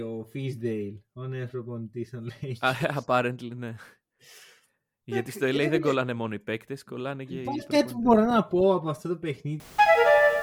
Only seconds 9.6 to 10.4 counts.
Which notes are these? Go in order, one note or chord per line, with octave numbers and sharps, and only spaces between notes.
G#5
E5
A#4
D5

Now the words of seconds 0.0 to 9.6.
ο Φίσντέιλ, ο νέος προπονητής των Α, Lakers. Apparently, ναι. Γιατί στο LA δεν κολλάνε μόνο οι παίκτες, κολλάνε και οι Υπάρχει κάτι που προπονητές. μπορώ να πω από αυτό το παιχνίδι